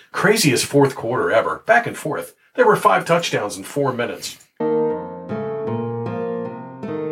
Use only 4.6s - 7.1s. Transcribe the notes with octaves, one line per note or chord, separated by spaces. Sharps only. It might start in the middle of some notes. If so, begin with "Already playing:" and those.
Already playing: D#3 A#3 D#4 A5
F2
C#3 A3
A#2
F3 A#3
C3
A3
D#3